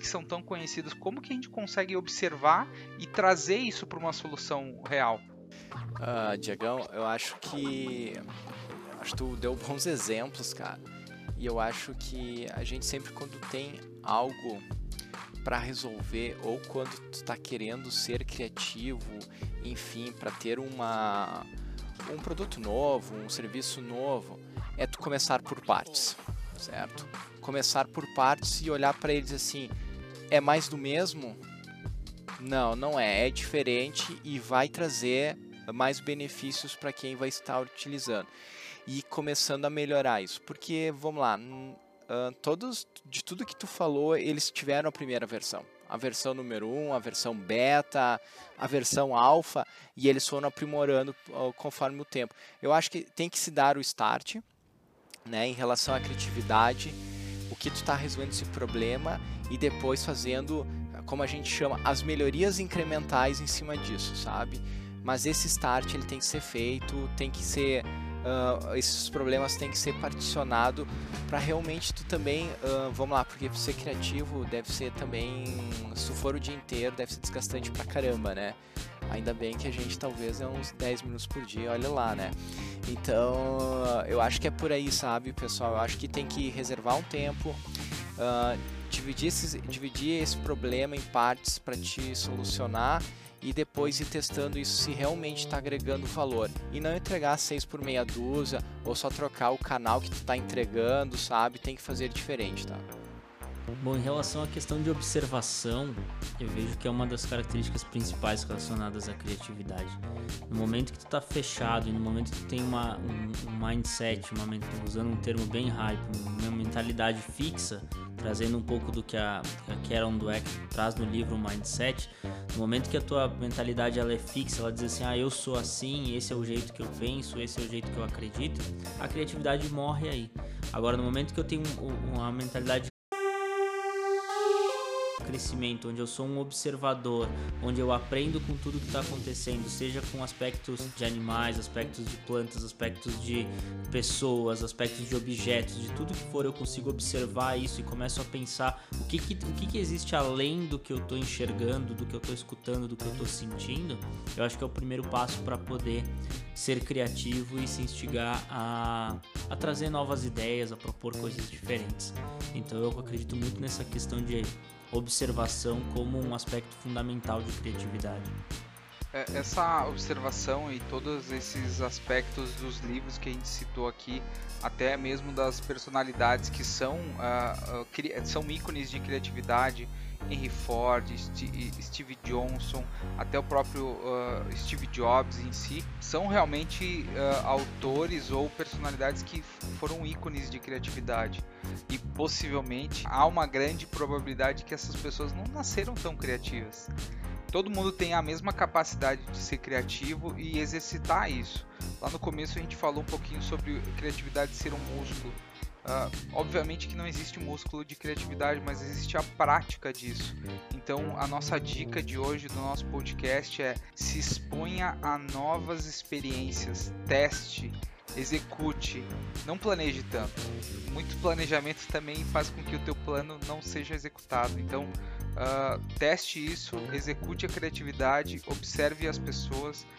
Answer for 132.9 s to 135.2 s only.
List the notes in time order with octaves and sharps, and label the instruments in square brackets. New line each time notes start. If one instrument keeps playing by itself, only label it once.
[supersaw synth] G4
G#4
C5